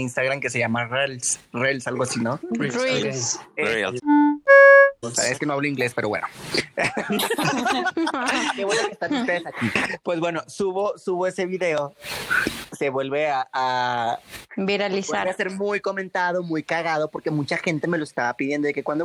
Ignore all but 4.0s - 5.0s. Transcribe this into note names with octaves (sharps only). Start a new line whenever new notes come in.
D4
C#5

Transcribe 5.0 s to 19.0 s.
o sea, es que no hablo inglés, pero bueno. Qué bueno que están ustedes aquí. Pues bueno, subo, subo ese video. Se vuelve a, a, vuelve a Viralizar. ser muy comentado, muy cagado, porque mucha gente me lo estaba pidiendo de que cuando